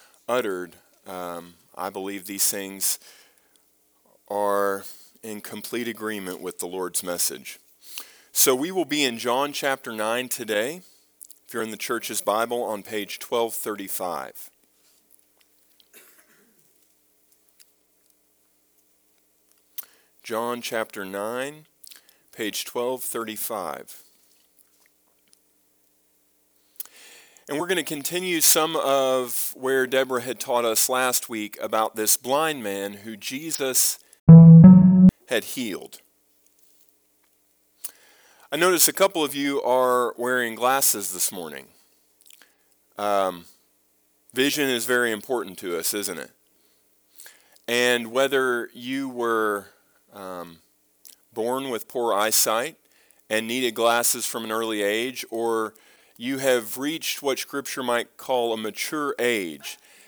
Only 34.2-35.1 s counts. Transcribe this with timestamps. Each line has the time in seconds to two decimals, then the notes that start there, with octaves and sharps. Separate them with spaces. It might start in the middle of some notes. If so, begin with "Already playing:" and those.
34.29 E3
34.64 F#3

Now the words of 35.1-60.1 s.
had healed. I notice a couple of you are wearing glasses this morning. Um, vision is very important to us, isn't it? And whether you were um, born with poor eyesight and needed glasses from an early age, or you have reached what Scripture might call a mature age